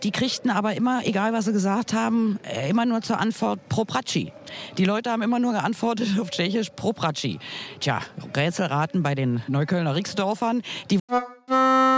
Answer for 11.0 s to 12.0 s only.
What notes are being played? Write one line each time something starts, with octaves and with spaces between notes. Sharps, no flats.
B3
C4